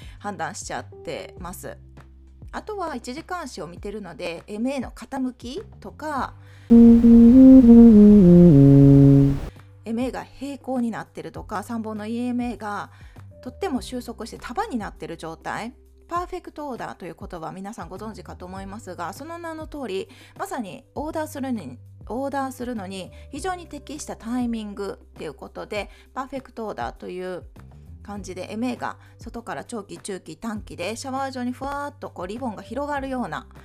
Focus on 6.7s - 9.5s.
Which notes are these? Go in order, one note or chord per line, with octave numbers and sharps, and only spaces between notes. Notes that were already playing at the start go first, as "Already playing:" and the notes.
Already playing: A#3
A#3
C4
A#3
G#3
F3
C#3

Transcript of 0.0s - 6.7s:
判断しちゃってます。あとは1時間足を見てるので MA の傾きとか